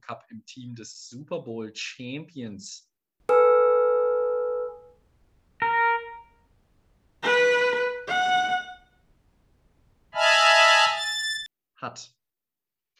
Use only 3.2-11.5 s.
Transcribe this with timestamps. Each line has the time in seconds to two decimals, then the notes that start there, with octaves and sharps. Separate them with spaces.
3.29 A4 B4 G#5 E6
5.62 A#4
7.23 B4
8.08 F#5
10.15 D#5 E5 G#5 A5 B5 F6
10.95 A6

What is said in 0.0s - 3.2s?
Cup im Team des Super Bowl Champions